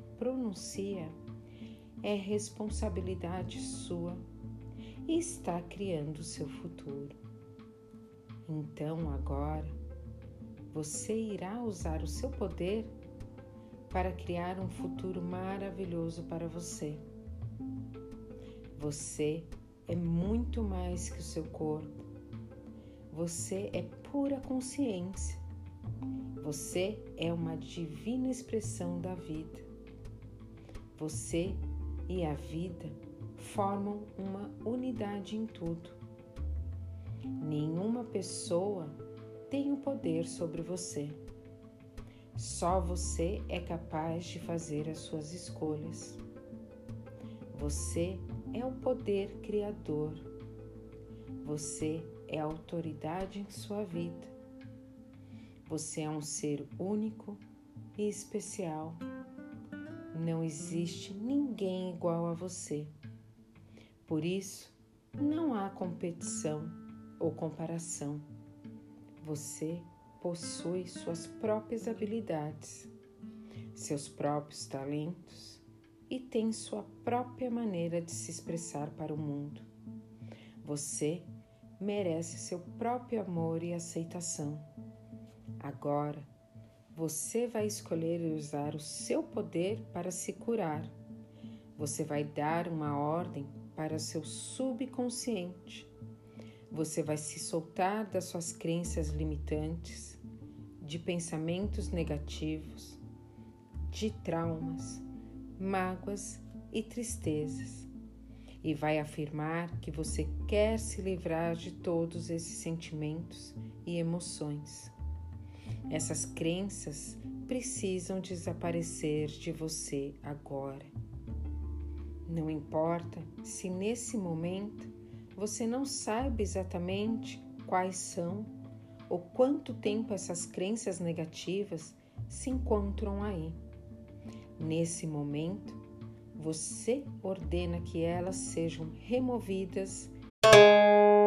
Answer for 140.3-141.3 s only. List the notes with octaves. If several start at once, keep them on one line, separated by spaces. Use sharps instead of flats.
A3
G#3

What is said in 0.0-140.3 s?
pronuncia é responsabilidade sua e está criando seu futuro. Então agora você irá usar o seu poder para criar um futuro maravilhoso para você. Você é muito mais que o seu corpo. Você é pura consciência. Você é uma divina expressão da vida. Você e a vida formam uma unidade em tudo. Nenhuma pessoa tem o poder sobre você. Só você é capaz de fazer as suas escolhas. Você é o poder criador. Você é a autoridade em sua vida. Você é um ser único e especial. Não existe ninguém igual a você. Por isso, não há competição ou comparação. Você possui suas próprias habilidades, seus próprios talentos e tem sua própria maneira de se expressar para o mundo. Você merece seu próprio amor e aceitação. Agora, você vai escolher usar o seu poder para se curar. Você vai dar uma ordem para seu subconsciente. Você vai se soltar das suas crenças limitantes, de pensamentos negativos, de traumas, mágoas e tristezas, e vai afirmar que você quer se livrar de todos esses sentimentos e emoções. Essas crenças precisam desaparecer de você agora. Não importa se nesse momento você não sabe exatamente quais são ou quanto tempo essas crenças negativas se encontram aí. Nesse momento, você ordena que elas sejam removidas